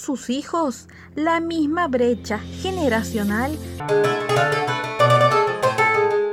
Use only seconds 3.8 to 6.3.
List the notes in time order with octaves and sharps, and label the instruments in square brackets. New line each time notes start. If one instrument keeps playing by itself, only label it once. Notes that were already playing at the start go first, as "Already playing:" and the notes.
Already playing: [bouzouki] D3
G#3
A3 E4
A3
G#4
D3 F4
A3 A4
A3 B4
A3
B2 D5
D5
A3
D5
G#3 A4
F3
A2 C5
A2 A4
G#3
G#3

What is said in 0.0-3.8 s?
sus hijos la misma brecha generacional